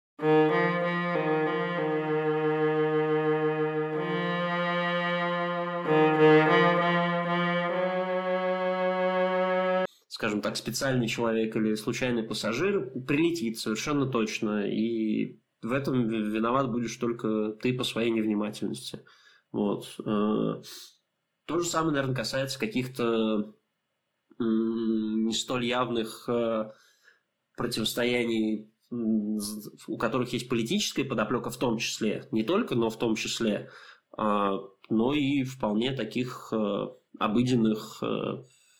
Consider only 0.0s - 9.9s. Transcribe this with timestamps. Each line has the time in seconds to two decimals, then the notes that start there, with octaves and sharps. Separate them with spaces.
0.22 D#3
0.52 F3
0.84 F3
1.15 D#3
1.47 F3
1.78 D#3
3.98 F3
5.86 D#3
6.18 D#3
6.49 F3
6.80 F3
7.27 F3
7.75 F#3